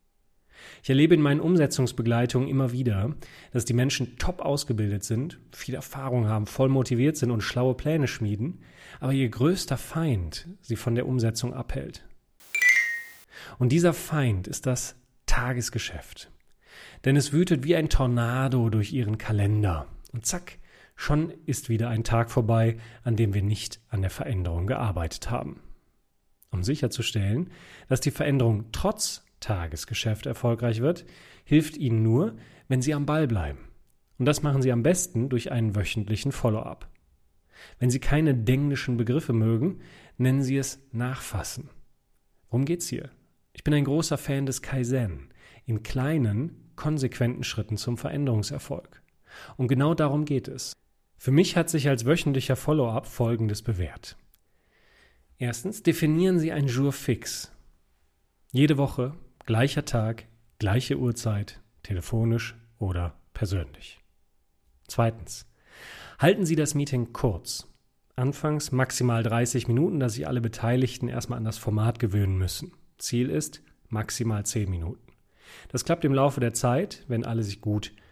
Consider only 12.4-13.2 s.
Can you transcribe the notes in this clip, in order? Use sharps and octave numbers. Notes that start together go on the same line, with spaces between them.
D7
B6
C7
A#6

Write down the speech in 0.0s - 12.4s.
Ich erlebe in meinen Umsetzungsbegleitungen immer wieder, dass die Menschen top ausgebildet sind, viel Erfahrung haben, voll motiviert sind und schlaue Pläne schmieden, aber ihr größter Feind sie von der Umsetzung abhält.